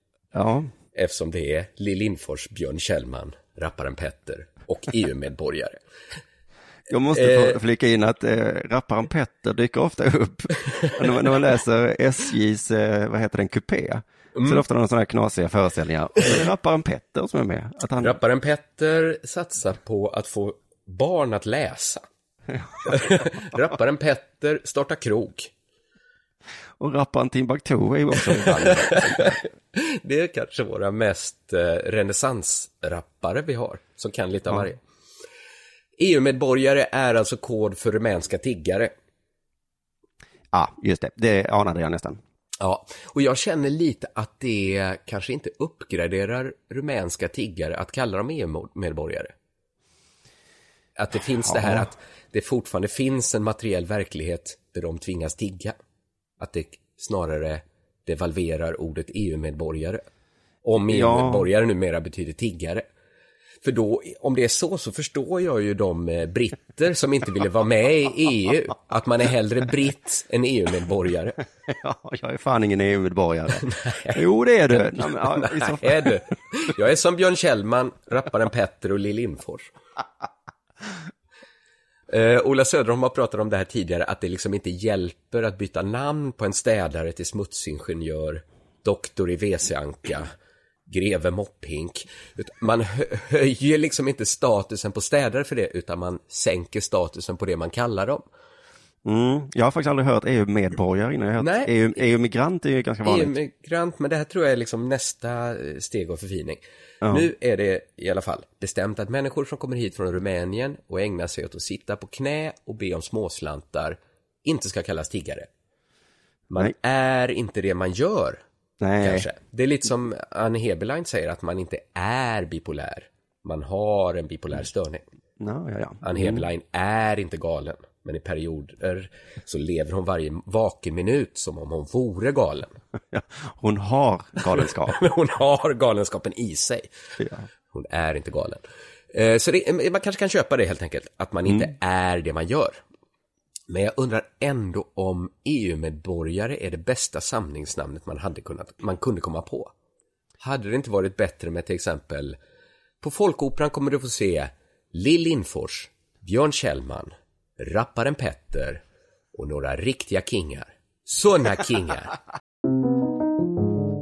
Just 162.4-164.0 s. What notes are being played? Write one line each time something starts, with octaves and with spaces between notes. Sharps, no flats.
C3
B3
D#4
D#4
F3
G#2
D3